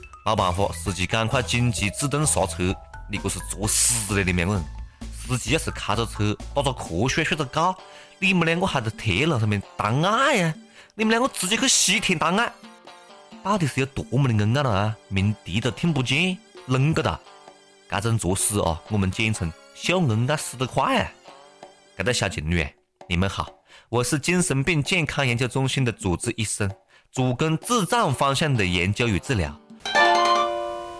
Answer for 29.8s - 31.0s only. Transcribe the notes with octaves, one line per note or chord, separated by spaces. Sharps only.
G5
F4 B4 D5 A5
A5
C6
C6
D6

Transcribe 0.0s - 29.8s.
没办法，司机赶快紧急自动刹车。你这是作死的，你们两个人！司机要是开着车打着瞌睡睡着觉，你们两个还在铁路上面谈爱呀？你们两个直接去西天谈爱，到底是有多么的恩爱了啊？鸣笛都听不见，啷个的？这种作死啊，我们简称秀恩爱死得快啊！这对小情侣，你们好，我是精神病健康研究中心的主治医生，主攻智障方向的研究与治疗。